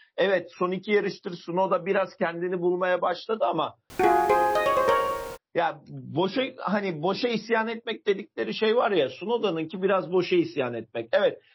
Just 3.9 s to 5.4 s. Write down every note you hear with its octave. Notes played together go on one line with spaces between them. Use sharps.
F#4
F4 G#4
G#4 C5
D#5
C#5
C5
A#4 C#5